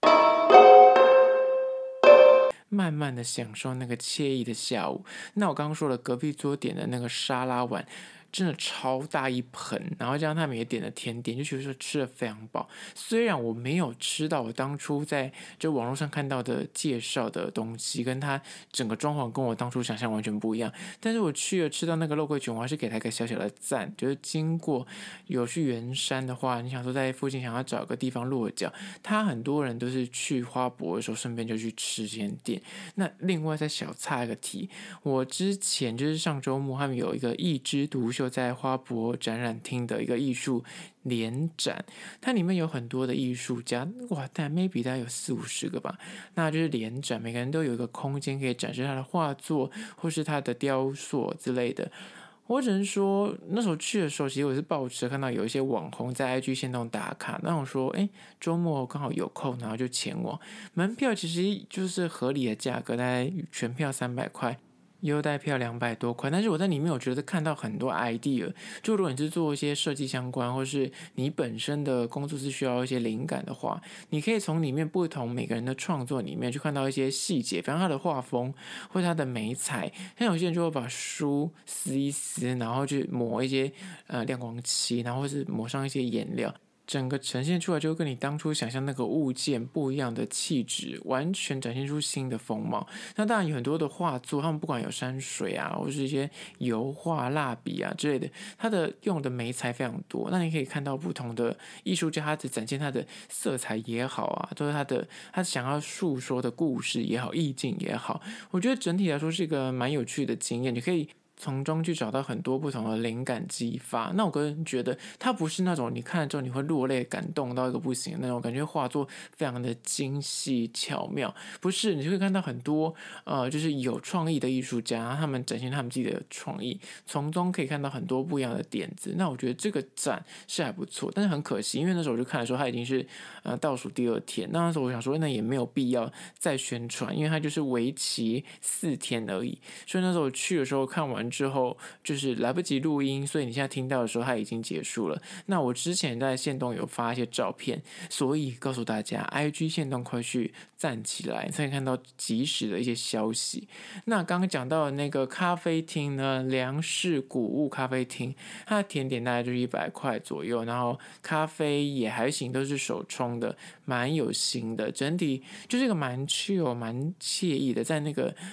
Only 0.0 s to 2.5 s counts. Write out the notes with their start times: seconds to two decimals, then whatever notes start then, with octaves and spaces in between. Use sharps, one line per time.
0.03 D#3 E4
0.50 G#4 C5 F#5
0.96 C5
2.03 C5 D5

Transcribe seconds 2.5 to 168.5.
慢慢的享受那个惬意的下午。那我刚刚说了，隔壁桌点的那个沙拉碗。真的超大一盆，然后加上他们也点了甜点，就觉得说吃的非常饱。虽然我没有吃到我当初在就网络上看到的介绍的东西，跟它整个装潢跟我当初想象完全不一样，但是我去了吃到那个肉桂卷，我还是给他一个小小的赞。就是经过有去圆山的话，你想说在附近想要找个地方落脚，他很多人都是去花博的时候顺便就去吃这间店。那另外再小插一个题，我之前就是上周末他们有一个一枝独秀。就在花博展览厅的一个艺术联展，它里面有很多的艺术家，哇，但 maybe 大概有四五十个吧。那就是联展，每个人都有一个空间可以展示他的画作或是他的雕塑之类的。我只能说，那时候去的时候，其实我是抱持看到有一些网红在 IG 线上打卡，那我说，哎，周末刚好有空，然后就前往。门票其实就是合理的价格，大概全票三百块。优待票两百多块，但是我在里面我觉得看到很多 idea，就如果你是做一些设计相关，或是你本身的工作是需要一些灵感的话，你可以从里面不同每个人的创作里面去看到一些细节，比方他的画风或者他的美彩，像有些人就会把书撕一撕，然后去抹一些呃亮光漆，然后或是抹上一些颜料。整个呈现出来就跟你当初想象那个物件不一样的气质，完全展现出新的风貌。那当然有很多的画作，他们不管有山水啊，或者是一些油画、蜡笔啊之类的，它的用的媒材非常多。那你可以看到不同的艺术家，他只展现他的色彩也好啊，都是他的他想要诉说的故事也好，意境也好。我觉得整体来说是一个蛮有趣的经验，你可以。从中去找到很多不同的灵感激发。那我个人觉得，它不是那种你看了之后你会落泪、感动到一个不行那种感觉，画作非常的精细巧妙。不是，你就会看到很多呃，就是有创意的艺术家，他们展现他们自己的创意，从中可以看到很多不一样的点子。那我觉得这个展是还不错，但是很可惜，因为那时候我就看的时候，它已经是呃倒数第二天。那那时候我想说，那也没有必要再宣传，因为它就是为期四天而已。所以那时候我去的时候看完。之后就是来不及录音，所以你现在听到的时候，它已经结束了。那我之前在线动有发一些照片，所以告诉大家，IG 线动快去站起来，才可以看到即时的一些消息。那刚刚讲到的那个咖啡厅呢，粮食谷物咖啡厅，它的甜点大概就是一百块左右，然后咖啡也还行，都是手冲的，蛮有型的。整体就是一个蛮 chill、蛮惬意的，在那个